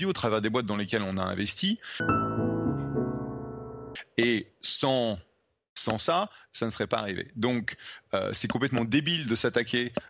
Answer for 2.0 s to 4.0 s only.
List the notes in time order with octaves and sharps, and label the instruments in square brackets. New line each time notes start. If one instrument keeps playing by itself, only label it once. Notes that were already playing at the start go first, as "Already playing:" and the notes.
Already playing: [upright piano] A2 E3 B3 [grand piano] F#6
[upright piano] A1 [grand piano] E6
[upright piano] A2 E3 B3
C#2
B2 A3 F#4 A4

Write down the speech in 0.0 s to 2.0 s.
au travers des boîtes dans lesquelles on a investi,